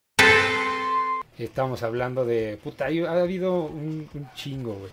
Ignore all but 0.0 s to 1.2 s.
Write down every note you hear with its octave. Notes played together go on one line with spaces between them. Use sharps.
C4 A4 B4 C6